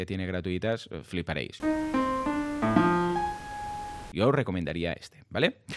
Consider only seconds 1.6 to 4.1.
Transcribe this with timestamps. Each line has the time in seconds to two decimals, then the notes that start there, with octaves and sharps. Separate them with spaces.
1.62 D#4
1.94 C4
2.26 D4
2.62 A2
2.76 F3
3.16 G#5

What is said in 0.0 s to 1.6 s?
que tiene gratuitas, eh, fliparéis.